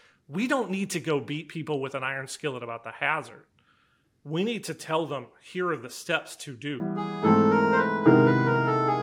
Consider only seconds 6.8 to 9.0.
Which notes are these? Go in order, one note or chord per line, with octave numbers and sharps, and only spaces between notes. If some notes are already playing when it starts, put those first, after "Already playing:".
Already playing: E3 G3 B3
G#4
G#2 E3 A3 C4 A4
A#4
C5
B4
C3 D#3 G#3 B3 A#4
B4
A#4
A4
G#4